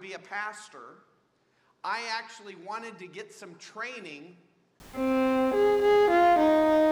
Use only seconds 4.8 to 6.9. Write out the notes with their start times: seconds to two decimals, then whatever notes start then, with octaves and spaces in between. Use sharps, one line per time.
4.97 C4
5.54 G#4
5.82 G#4
6.10 F4
6.39 D#4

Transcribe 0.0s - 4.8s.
be a pastor, I actually wanted to get some training